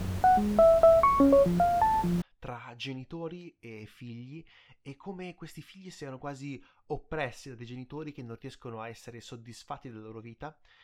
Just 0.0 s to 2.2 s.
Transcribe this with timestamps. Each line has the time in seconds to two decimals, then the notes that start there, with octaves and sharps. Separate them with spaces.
0.01 F#2
0.24 F#5
0.37 G#3
0.59 E5
0.83 E5
1.03 C#6
1.20 C#4
1.33 C#5
1.46 F3
1.60 F5
1.82 A5
2.04 F3